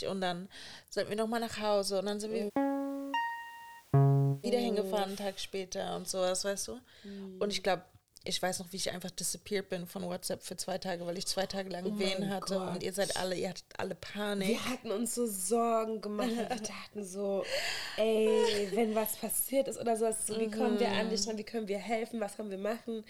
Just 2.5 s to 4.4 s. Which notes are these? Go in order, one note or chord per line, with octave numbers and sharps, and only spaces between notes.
C#4
A#5
C#3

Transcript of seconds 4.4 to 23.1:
wieder hingefahren einen Tag später und sowas, weißt du? Mhm. Und ich glaube, ich weiß noch, wie ich einfach disappeared bin von WhatsApp für zwei Tage, weil ich zwei Tage lang oh Wehen hatte Gott. und ihr seid alle, ihr hattet alle Panik. Wir hatten uns so Sorgen gemacht. wir dachten so, ey, wenn was passiert ist oder sowas, so, wie kommen wir an dich dran, wie können wir helfen, was können wir machen?